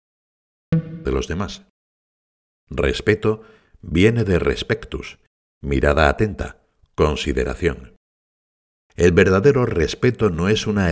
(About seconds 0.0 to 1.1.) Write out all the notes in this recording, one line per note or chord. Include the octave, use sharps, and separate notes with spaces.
E3